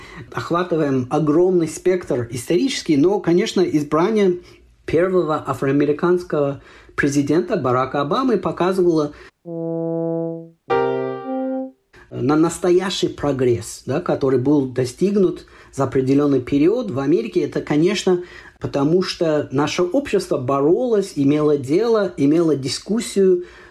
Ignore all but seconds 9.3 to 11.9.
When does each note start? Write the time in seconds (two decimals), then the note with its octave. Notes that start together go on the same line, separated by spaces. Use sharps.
9.48 E3
10.70 C3 G4 A#4
11.24 C4